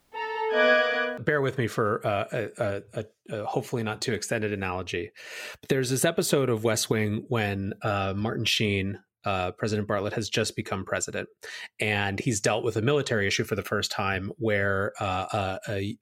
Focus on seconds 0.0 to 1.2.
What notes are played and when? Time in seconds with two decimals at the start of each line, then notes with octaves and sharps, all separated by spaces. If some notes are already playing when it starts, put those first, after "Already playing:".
0.14 A4 A#5
0.53 A#3 B3 D#5 D6 F#6 G#6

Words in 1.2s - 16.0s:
bear with me for uh, a, a, a, hopefully not too extended analogy. But there's this episode of West Wing when uh, Martin Sheen uh, President Bartlet has just become president, and he's dealt with a military issue for the first time, where uh, uh, a,